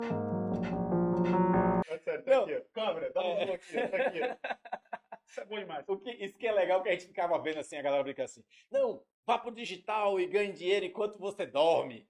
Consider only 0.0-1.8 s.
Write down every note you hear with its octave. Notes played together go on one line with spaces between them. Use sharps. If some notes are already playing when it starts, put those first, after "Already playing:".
Already playing: A#3
G#2
F#3
A#1
A#1
F3
F#3
F#3
A#1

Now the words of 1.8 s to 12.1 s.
É sério, tá não. aqui. Câmera, dá um é. aqui, tá aqui. Isso é bom demais. O que, isso que é legal que a gente ficava vendo assim, a galera brinca assim. Não, vá pro digital e ganhe dinheiro enquanto você dorme.